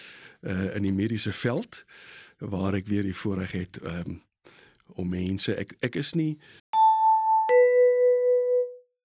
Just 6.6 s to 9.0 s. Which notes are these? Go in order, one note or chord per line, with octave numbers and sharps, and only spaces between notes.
A5
B4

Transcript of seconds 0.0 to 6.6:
uh in die mediese veld waar ek weer die voorreg het um om mense ek ek is nie